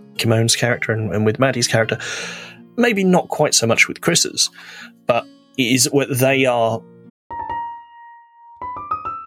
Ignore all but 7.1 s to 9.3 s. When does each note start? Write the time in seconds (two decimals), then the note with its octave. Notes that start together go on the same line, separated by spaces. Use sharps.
7.31 A#5
7.39 A5
7.50 A#5
8.62 B5
8.77 D6
8.91 D#6
9.05 E6